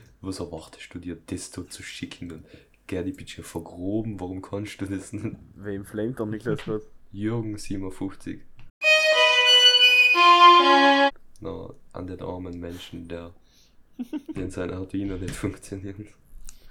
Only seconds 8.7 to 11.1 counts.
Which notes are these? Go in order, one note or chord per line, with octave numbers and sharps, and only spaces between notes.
D#5 D#7
B4
F#6
D#7
F4
C#4